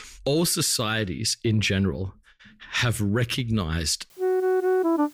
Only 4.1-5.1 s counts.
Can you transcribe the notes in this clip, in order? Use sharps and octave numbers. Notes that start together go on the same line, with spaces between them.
F#4
F#4
F#4
E4
D4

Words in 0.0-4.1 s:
All societies in general have recognized